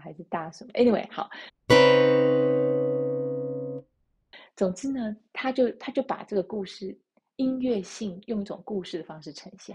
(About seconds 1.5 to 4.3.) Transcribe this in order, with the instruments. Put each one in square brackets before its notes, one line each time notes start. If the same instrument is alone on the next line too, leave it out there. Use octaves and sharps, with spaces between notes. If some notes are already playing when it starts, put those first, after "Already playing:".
[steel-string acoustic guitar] C#3 C4 D#4 B4 C#5